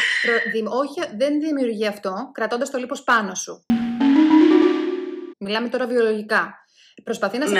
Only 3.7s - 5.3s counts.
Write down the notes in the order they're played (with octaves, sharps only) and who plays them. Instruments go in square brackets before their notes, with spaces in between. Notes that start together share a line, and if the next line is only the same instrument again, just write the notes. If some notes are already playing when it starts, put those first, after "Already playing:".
Already playing: [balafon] A#3
C#4
D#4
D#4
F4
F#4
F#4